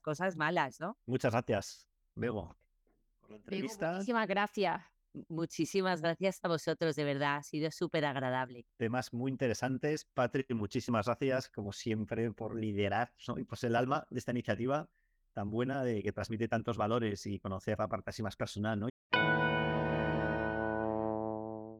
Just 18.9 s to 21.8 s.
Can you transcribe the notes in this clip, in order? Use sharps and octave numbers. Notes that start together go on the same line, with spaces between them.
D#2 A2 D#4 B4 F#5